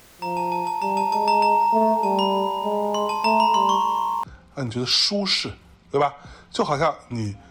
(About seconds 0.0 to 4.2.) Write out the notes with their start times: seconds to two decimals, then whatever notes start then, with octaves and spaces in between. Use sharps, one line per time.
0.22 F3 A#5
0.37 A5
0.52 A5
0.67 A5
0.82 G3 A#5
0.97 A5
1.12 G#3 A5
1.28 A#5
1.42 A#5
1.73 A3
2.03 G3 A5
2.19 B5
2.64 G#3
2.94 C6
3.09 A5
3.24 A3 A#5
3.40 B5
3.54 G3 C6
3.69 C#6